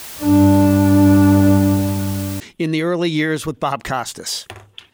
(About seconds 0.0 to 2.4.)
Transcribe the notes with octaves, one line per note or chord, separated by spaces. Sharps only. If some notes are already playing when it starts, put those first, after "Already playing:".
G2 D4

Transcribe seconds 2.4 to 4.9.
in the early years with Bob Costas.